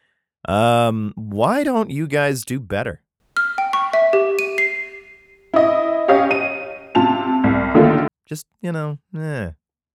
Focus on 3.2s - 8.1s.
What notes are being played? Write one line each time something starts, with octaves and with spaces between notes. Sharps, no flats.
F6
G5
C#6
E5
G4
D#7
C7
E4 D#5
C#4 G4 C#5 D#5 F5
D#7
C3 F4 A5 F7
C2
D3 D#3 A3 A#3 F4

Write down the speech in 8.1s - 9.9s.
Just you know eh,